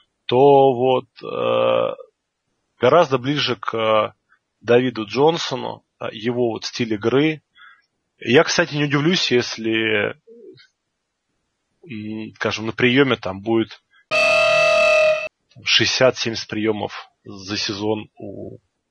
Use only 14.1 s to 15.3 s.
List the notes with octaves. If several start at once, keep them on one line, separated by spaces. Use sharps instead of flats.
D#5 E5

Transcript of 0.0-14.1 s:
то вот э, гораздо ближе к э, Давиду Джонсону, э, его вот стиль игры, я, кстати, не удивлюсь, если, скажем, на приеме там будет